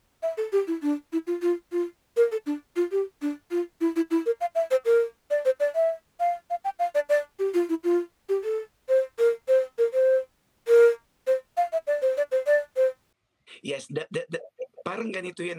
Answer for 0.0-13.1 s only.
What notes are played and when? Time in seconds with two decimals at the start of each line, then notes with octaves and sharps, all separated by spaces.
0.23 E5
0.37 A4
0.52 G4
0.67 E4
0.82 D4
1.12 E4
1.27 F4
1.42 F4
1.72 F4
2.17 A#4
2.32 A4
2.46 D4
2.76 F4
2.92 G4
3.22 D4
3.51 F4
3.81 E4
3.96 E4
4.11 E4
4.26 A#4
4.41 F5
4.55 E5
4.71 C5
4.85 A#4
5.30 D5
5.45 C5
5.60 D5
5.75 E5
6.20 F5
6.50 F5
6.64 G5
6.79 F5
6.95 D5
7.09 D5
7.39 G4
7.54 F4
7.69 E4
7.84 F4
8.29 G4
8.44 A4
8.89 C5
9.18 A#4
9.48 C5
9.78 A#4
9.93 C5
10.68 A#4
11.27 C5
11.57 F5
11.72 E5
11.87 D5
12.02 C5
12.17 D5
12.32 C5
12.46 D5
12.76 C5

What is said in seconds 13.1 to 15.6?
Yes, the, the, the, parang ganito yan